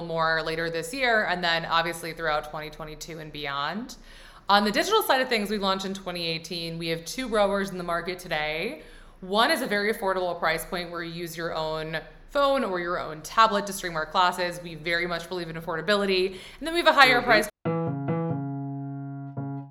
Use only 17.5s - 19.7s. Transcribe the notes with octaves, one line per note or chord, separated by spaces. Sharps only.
E3
C#3
E3
C#3
C#3